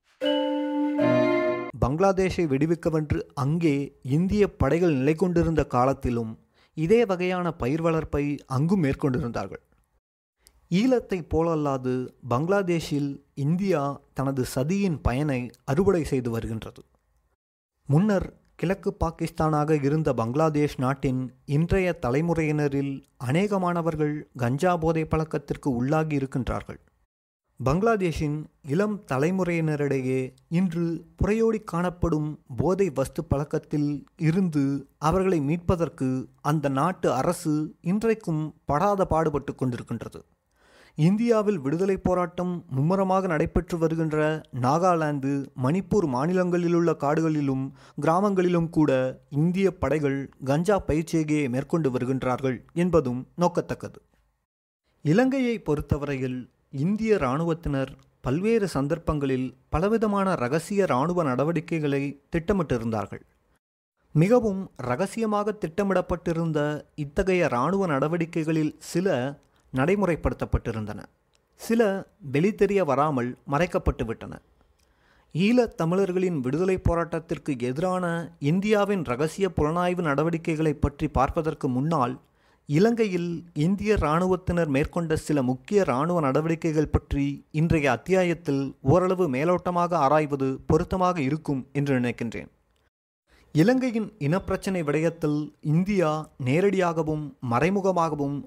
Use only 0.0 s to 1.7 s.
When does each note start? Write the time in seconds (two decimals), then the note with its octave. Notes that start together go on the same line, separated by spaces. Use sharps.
0.21 D4 C5 D5 F#7
0.98 B2 F4 D5 D#5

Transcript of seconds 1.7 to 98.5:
பங்களாதேஷை வெடிவிக்கவென்று அங்கே இந்திய படைகள் நிலை கொண்டிருந்த காலத்திலும் இதே வகையான பயிர் வளர்ப்பை அங்கும் மேற்கொண்டிருந்தார்கள். ஈழத்தைப் போலல்லாது பங்களாதேஷில் இந்தியா தனது சதியின் பயனை அறுவடை செய்து வருகின்றது. முன்னர் கிழக்கு பாகிஸ்தானாக இருந்த பங்களாதேஷ் நாட்டின் இன்றைய தலைமுறையினரில் அநேகமானவர்கள் கஞ்சா போதை பழக்கத்திற்கு உள்ளாகி இருக்கின்றார்கள். பங்களாதேஷின் இளம் தலைமுறையினரிடையே இன்று புறையோடி காணப்படும் போதை வஸ்து பழக்கத்தில் இருந்து அவர்களை மீட்பதற்கு அந்த நாட்டு அரசு இன்றைக்கும் படாத பாடுபட்டு கொண்டிருக்கின்றது. இந்தியாவில் விடுதலை போராட்டம் மும்முரமாக நடைபெற்று வருகின்ற நாகாலாந்து மணிப்பூர் மாநிலங்களிலுள்ள காடுகளிலும் கிராமங்களிலும் கூட இந்திய படைகள் கஞ்சா பயிற்சியை மேற்கொண்டு வருகின்றார்கள் என்பதும் நோக்கத்தக்கது. இலங்கையை பொறுத்தவரையில் இந்திய இராணுவத்தினர் பல்வேறு சந்தர்ப்பங்களில் பலவிதமான ரகசிய இராணுவ நடவடிக்கைகளை திட்டமிட்டிருந்தார்கள். மிகவும் ரகசியமாக திட்டமிடப்பட்டிருந்த இத்தகைய இராணுவ நடவடிக்கைகளில் சில நடைமுறைப்படுத்தப்பட்டிருந்தன. சில வெளித்தெரிய வராமல் மறைக்கப்பட்டுவிட்டன. ஈழத் தமிழர்களின் விடுதலை போராட்டத்திற்கு எதிரான இந்தியாவின் ரகசிய புலனாய்வு நடவடிக்கைகளை பற்றி பார்ப்பதற்கு முன்னால் இலங்கையில் இந்திய இராணுவத்தினர் மேற்கொண்ட சில முக்கிய இராணுவ நடவடிக்கைகள் பற்றி இன்றைய அத்தியாயத்தில் ஓரளவு மேலோட்டமாக ஆராய்வது பொருத்தமாக இருக்கும் என்று நினைக்கின்றேன். இலங்கையின் இனப்பிரச்சினை விடயத்தில் இந்தியா நேரடியாகவும் மறைமுகமாகவும்